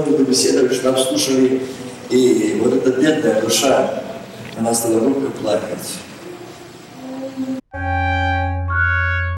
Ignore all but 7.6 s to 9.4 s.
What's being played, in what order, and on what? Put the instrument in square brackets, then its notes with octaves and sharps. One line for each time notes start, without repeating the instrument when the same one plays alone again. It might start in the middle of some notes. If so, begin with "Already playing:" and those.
[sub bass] F2 [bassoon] C#4 [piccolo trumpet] G5
[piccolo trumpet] C#5 [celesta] C#6 F6 F#6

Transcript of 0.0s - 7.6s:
мы беседовали, что нам слушали, и вот эта бедная душа, она стала робко плакать.